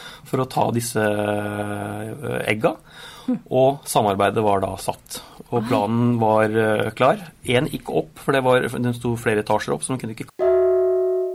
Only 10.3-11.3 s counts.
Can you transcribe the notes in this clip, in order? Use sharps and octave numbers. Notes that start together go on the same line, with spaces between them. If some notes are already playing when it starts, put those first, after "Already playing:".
F#4 D#5 E5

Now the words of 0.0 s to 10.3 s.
for å ta disse eh, egga. Og samarbeidet var da satt. Og planen var eh, klar. Én gikk opp, for det var, den sto flere etasjer opp, så de kunne ikke